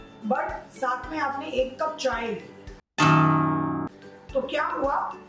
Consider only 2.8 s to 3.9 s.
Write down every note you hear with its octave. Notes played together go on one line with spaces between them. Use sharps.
F#2 A#2 D#3 A5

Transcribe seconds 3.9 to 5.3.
तो क्या हुआ?